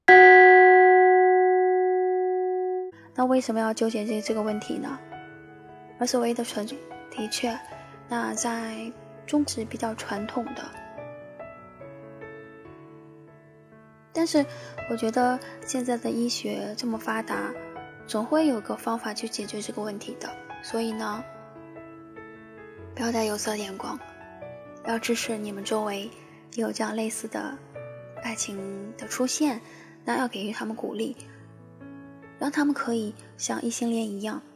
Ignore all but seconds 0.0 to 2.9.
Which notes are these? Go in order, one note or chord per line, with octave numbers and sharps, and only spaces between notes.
F#4 F#5 G#6 B6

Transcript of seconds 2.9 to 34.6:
那为什么要纠结这这个问题呢？而所谓的纯，的确，那在中职比较传统的，但是我觉得现在的医学这么发达，总会有个方法去解决这个问题的。所以呢，不要带有色眼光，要支持你们周围有这样类似的爱情的出现。那要给予他们鼓励，让他们可以像异性恋一样，